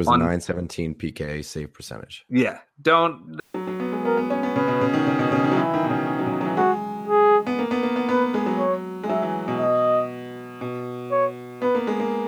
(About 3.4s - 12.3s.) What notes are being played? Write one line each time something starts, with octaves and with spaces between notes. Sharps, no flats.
F#3
F#3
B3
G#3
B3 A#4
B3
C#4
B3
C#3 B4
B2
C#3
D#3
C#3
B2
C#3
D#3
F#3
E3 E4
D#3
B2
C#3
D#3
F#3
C#3
D#3
F#3
E3
G#3 F#4
G#4
B3
A#3
B3
A#3
B3
B3 B4
G#3
F#3
C#5
G#3
F#3 E5
E3
B2
D#5
B2
C#5
B3 B4
A#3
G#3
A#3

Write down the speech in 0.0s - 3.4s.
was on, a nine seventeen PK save percentage. Yeah, don't